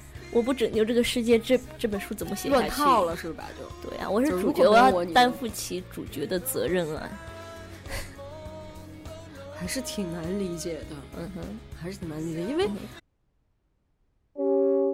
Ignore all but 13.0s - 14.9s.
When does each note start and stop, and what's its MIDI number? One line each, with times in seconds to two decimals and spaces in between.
14.38 14.91 61
14.38 14.90 67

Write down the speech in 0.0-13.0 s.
我不拯救这个世界，这这本书怎么写下去？乱套了是吧？就对啊，我是主角，我要担负起主角的责任啊。还是挺难理解的，嗯哼，还是挺难理解，因为